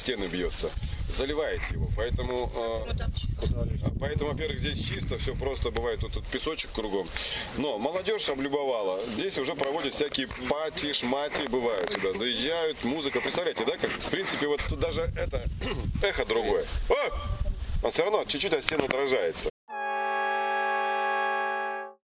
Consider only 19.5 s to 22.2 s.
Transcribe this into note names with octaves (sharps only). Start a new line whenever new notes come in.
A3 G4 C#5 G#5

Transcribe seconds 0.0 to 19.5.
стены бьется заливает его, поэтому, э, поэтому, во-первых, здесь чисто, все просто бывает, тут, тут песочек кругом. Но молодежь облюбовала, здесь уже проводят всякие пати, шмати, бывают сюда, заезжают, музыка, представляете, да, как, в принципе, вот тут даже это, эхо другое. О! Он все равно чуть-чуть от стены отражается.